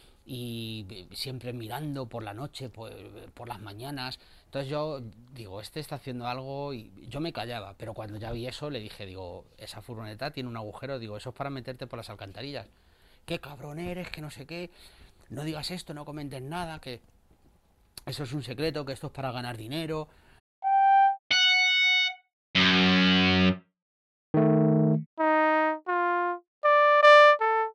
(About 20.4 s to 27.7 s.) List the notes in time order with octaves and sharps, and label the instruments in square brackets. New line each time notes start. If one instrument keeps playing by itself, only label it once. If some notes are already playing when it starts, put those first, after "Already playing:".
[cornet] G5
[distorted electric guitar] F#5
F#2
[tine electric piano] D#3 A3
[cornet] D#4
F4
D5
D5
A4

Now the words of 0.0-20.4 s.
y eh, siempre mirando por la noche, por, por las mañanas. Entonces yo digo, este está haciendo algo y yo me callaba, pero cuando ya vi eso le dije, digo, esa furgoneta tiene un agujero, digo, eso es para meterte por las alcantarillas. Qué cabrón eres, que no sé qué, no digas esto, no comentes nada, que eso es un secreto, que esto es para ganar dinero.